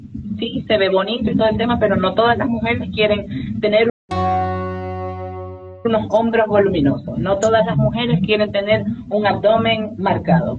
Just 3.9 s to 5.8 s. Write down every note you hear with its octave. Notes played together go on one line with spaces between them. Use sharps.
F#2 F#3 F#4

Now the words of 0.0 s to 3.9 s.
sí, se ve bonito y todo el tema, pero no todas las mujeres quieren tener